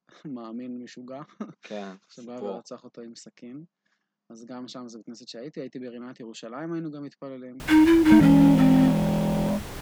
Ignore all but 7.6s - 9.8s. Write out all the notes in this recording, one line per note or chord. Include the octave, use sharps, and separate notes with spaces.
D#4
E4
D#4
A3
E3 G#3 C#4
C4